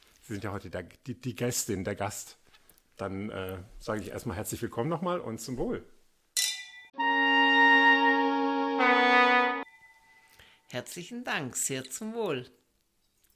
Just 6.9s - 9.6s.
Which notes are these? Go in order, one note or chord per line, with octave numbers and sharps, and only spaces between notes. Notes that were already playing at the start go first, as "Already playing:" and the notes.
C#4 A#4 A#5
B3